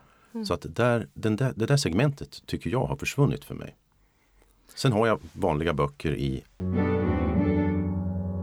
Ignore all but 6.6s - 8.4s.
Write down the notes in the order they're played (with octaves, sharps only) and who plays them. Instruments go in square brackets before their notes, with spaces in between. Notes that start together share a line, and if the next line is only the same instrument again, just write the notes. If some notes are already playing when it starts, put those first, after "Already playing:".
Already playing: [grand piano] F#2
[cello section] B2 G3 B3 D4 A4
[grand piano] E2 [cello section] A2 G3 C4 F#4
[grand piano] E2
E2
[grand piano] F#2 [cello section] G3 D4 A4